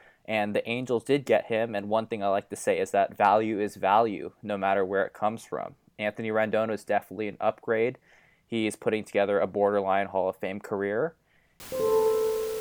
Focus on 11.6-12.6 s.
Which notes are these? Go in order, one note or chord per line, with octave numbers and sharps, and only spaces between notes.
C5
A4
B4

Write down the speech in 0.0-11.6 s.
And the Angels did get him, and one thing I like to say is that value is value, no matter where it comes from. Anthony Rendon is definitely an upgrade. He is putting together a borderline Hall of Fame career.